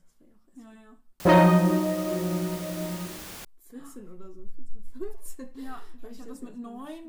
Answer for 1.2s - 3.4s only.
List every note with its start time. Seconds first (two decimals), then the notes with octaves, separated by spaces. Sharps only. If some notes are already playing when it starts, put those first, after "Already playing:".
1.25 F3 F#3 D#4 D#5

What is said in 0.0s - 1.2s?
Das war ja auch erst Ja, ja.